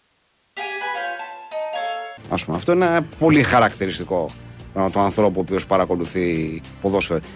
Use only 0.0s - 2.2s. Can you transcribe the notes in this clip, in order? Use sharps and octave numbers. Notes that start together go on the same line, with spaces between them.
G4 G#4 F5 G#5
B4 G#5
F4 C#5 G6
A5
D#4
A4 C#5 F5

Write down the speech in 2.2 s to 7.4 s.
Ας πούμε. Αυτό είναι ένα πολύ χαρακτηριστικό πράγμα του ανθρώπου ο οποίος παρακολουθεί ποδόσφαιρο.